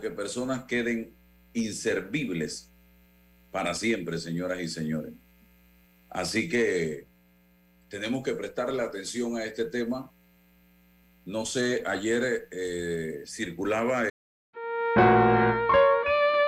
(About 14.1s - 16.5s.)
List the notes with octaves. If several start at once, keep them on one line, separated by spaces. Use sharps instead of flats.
A#4
A1 A#2 F#4
C#5 C6 C#6
D5 D#7